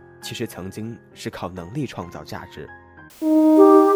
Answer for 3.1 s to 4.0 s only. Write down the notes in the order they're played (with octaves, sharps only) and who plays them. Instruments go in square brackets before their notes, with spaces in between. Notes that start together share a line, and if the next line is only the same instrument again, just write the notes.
[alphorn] D#4
[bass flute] G4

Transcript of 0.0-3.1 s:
其实曾经是靠能力创造价值。